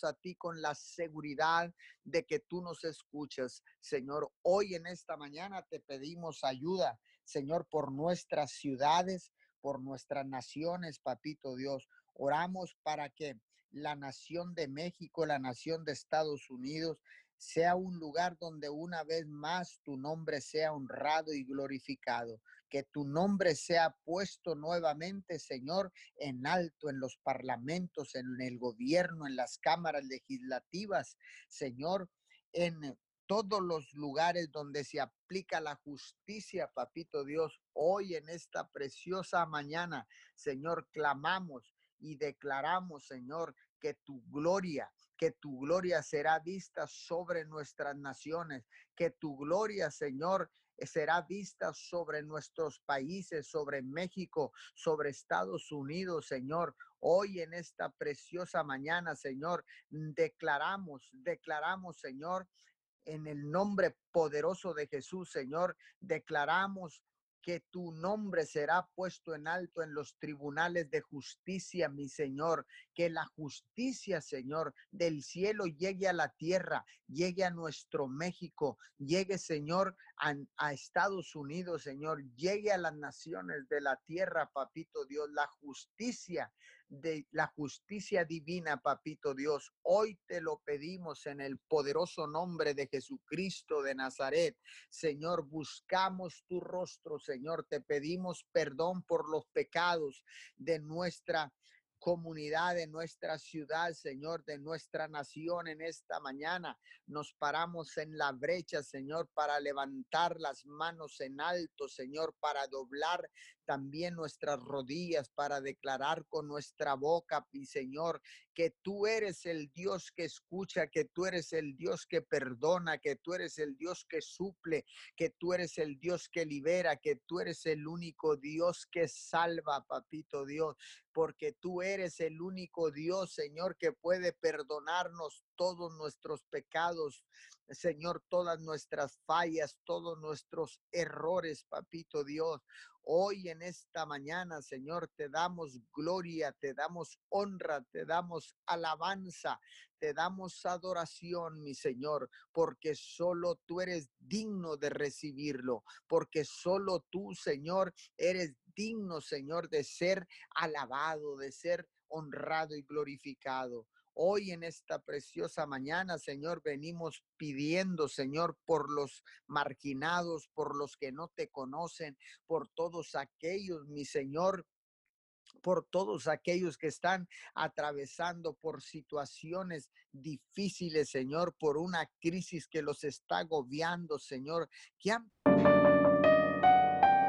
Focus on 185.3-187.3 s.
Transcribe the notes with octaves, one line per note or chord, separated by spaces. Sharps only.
F#2 D3 G3 A#3 D4 D5
D5
D5
D5
D#5
F#5
G5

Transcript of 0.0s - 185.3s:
a ti con la seguridad de que tú nos escuchas. Señor, hoy en esta mañana te pedimos ayuda. Señor, por nuestras ciudades, por nuestras naciones, papito Dios. Oramos para que la nación de México, la nación de Estados Unidos, sea un lugar donde una vez más tu nombre sea honrado y glorificado. Que tu nombre sea puesto nuevamente, Señor, en alto en los parlamentos, en el gobierno, en las cámaras legislativas, Señor, en todos los lugares donde se aplica la justicia, papito Dios. Hoy en esta preciosa mañana, Señor, clamamos y declaramos, Señor, que tu gloria, que tu gloria será vista sobre nuestras naciones, que tu gloria, Señor, será vista sobre nuestros países, sobre México, sobre Estados Unidos, Señor. Hoy en esta preciosa mañana, Señor, declaramos, declaramos, Señor, en el nombre poderoso de Jesús, Señor, declaramos que tu nombre será puesto en alto en los tribunales de justicia, mi Señor, que la justicia, Señor, del cielo llegue a la tierra, llegue a nuestro México, llegue, Señor, a, Estados Unidos, Señor, llegue a las naciones de la tierra, papito Dios, la justicia de la justicia divina, papito Dios. Hoy te lo pedimos en el poderoso nombre de Jesucristo de Nazaret. Señor, buscamos tu rostro, Señor. Te pedimos perdón por los pecados de nuestra comunidad, de nuestra ciudad, Señor, de nuestra nación en esta mañana. Nos paramos en la brecha, Señor, para levantar las manos en alto, Señor, para doblar también nuestras rodillas, para declarar con nuestra boca, mi Señor, que tú eres el Dios que escucha, que tú eres el Dios que perdona, que tú eres el Dios que suple, que tú eres el Dios que libera, que tú eres el único Dios que salva, papito Dios, porque tú eres eres el único Dios, Señor, que puede perdonarnos todos nuestros pecados, Señor, todas nuestras fallas, todos nuestros errores, papito Dios. Hoy en esta mañana, Señor, te damos gloria, te damos honra, te damos alabanza, te damos adoración, mi Señor, porque solo tú eres digno de recibirlo, porque solo tú, Señor, eres digno, Señor, de ser alabado, de ser honrado y glorificado. Hoy en esta preciosa mañana, Señor, venimos pidiendo, Señor, por los marginados, por los que no te conocen, por todos aquellos, mi Señor, por todos aquellos que están atravesando por situaciones difíciles, Señor, por una crisis que los está agobiando, Señor, que han